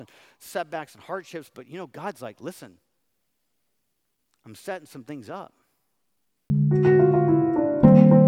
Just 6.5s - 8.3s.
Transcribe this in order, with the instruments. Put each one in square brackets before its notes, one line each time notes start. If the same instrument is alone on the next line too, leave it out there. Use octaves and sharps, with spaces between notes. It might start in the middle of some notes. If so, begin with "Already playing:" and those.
Already playing: [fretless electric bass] D3 G#3
[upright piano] F#4
F#4
F4
F4
E4
D4
[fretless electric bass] D#3 G3 A#3 [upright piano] C4
[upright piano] C4